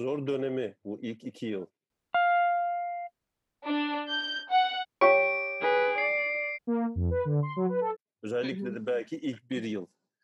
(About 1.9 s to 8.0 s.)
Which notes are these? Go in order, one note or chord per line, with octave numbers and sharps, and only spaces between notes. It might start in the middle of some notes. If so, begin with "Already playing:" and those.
F5
D4
G6
F#5
G4 C#5 F5 A#5 C#6 D7
G#4 B4
D5 C7
A#3
F2
B4
D3
C6
F#3
B4
A4